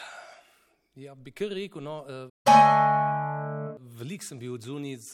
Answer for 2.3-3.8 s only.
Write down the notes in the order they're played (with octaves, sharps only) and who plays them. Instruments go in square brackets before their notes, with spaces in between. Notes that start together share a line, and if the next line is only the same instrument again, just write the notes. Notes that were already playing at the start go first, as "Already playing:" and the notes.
[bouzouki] D3 A3 D#5 G#5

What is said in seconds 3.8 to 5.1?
veliko sem bil od zunaj,